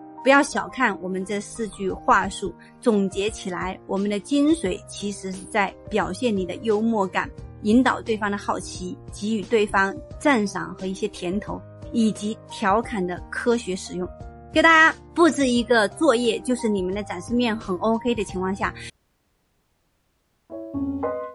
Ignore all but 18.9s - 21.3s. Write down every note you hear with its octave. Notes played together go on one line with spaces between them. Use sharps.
E4 C#5
F1 C#4
B4 D#5 C6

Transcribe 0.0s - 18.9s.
不要小看我们这四句话术，总结起来，我们的精髓其实是在表现你的幽默感，引导对方的好奇，给予对方赞赏和一些甜头。以及调侃的科学使用，给大家布置一个作业，就是你们的展示面很 OK 的情况下，